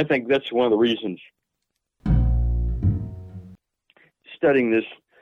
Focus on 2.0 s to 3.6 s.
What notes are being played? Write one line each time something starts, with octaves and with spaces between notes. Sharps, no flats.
A#1
F#2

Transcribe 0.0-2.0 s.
think that's one of the reasons